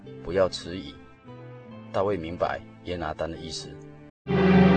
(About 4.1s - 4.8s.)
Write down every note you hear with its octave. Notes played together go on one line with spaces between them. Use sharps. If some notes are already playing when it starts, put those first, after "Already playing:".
E2 C#3 F#3 G4